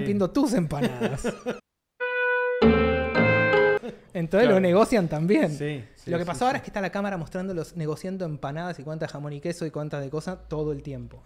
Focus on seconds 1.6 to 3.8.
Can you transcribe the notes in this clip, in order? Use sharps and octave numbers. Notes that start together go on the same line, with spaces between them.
B4
A1 D#2 A2 C4
A1 D#3 D#4 C5
G#4 B5